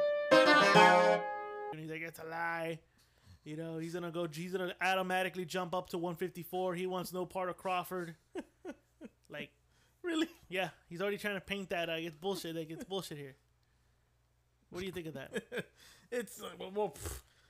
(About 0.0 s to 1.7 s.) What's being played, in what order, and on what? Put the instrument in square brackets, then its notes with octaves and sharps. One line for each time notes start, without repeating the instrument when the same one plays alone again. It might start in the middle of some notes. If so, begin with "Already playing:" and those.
Already playing: [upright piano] D5
[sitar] C4 D#4 [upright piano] C5
[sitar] D4 F4
C4
G3 A#3
[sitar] F3 G#3 [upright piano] G#4